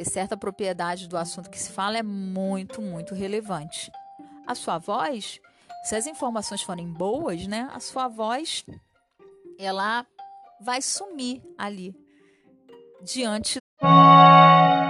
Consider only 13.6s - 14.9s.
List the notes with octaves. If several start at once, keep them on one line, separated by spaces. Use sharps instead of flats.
E3 C#4 D#5 F#5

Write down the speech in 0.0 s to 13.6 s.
certa propriedade do assunto que se fala é muito, muito relevante. A sua voz, se as informações forem boas, né, a sua voz ela vai sumir ali diante